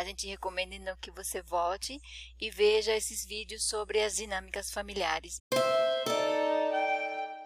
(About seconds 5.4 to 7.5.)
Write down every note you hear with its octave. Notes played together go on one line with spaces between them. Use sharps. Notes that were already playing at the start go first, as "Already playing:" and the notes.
C5 E5
D#4 A4 D5
G5